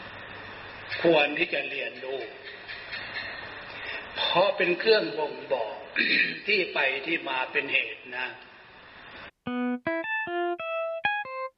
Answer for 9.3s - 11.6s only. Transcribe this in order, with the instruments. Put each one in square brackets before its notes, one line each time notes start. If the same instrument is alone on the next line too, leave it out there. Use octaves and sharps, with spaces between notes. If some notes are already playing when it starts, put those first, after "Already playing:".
[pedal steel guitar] B3
E4
A5
F4
E5
G#5
C5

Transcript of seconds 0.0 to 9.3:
ควรที่จะเรียนรู้เพราะเป็นเครื่องบ่งบอกที่ไปที่มาเป็นเหตุนะ